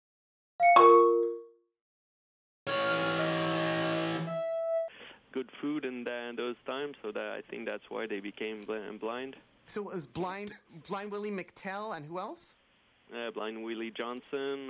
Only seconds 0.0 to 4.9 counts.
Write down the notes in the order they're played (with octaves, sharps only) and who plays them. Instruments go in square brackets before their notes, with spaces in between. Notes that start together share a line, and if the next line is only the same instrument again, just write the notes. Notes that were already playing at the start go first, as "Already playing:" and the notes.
[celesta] F5 C#7
[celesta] F4 A#4 [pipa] C#6
[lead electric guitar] E3 C#5 [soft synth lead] F6
[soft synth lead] D#5
E5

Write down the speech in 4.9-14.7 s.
good food in the, those times, so that I think that's why they became bl- blind. So it was blind, blind Willie McTell, and who else? Uh, blind Willie Johnson.